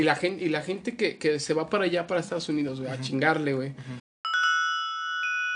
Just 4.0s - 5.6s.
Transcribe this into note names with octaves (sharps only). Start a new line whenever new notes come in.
E6
F#6
E6
D#7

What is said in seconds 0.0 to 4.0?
y la gente, y la gente que, que se va para allá, para Estados Unidos, güey, a chingarle, güey,